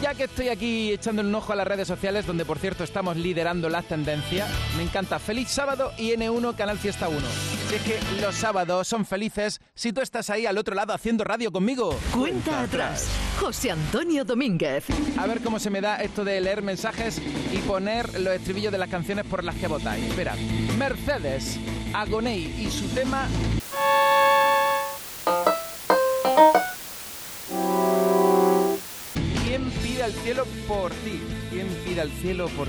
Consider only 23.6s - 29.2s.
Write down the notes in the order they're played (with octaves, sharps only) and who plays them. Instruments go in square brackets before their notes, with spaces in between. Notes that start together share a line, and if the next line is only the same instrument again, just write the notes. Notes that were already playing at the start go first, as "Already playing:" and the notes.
[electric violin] C#5 A5
[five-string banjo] F3
E5
C5
C4
D#4
F#5
[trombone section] F#3 C4 F#4 [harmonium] E4 G4